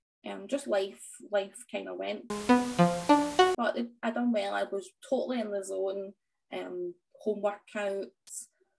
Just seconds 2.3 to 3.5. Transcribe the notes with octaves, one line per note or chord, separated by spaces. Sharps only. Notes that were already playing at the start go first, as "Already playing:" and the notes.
Already playing: G#3
B3
F3
D4
F#4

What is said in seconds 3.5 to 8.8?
But I done well. I was totally in the zone. Um, home workouts,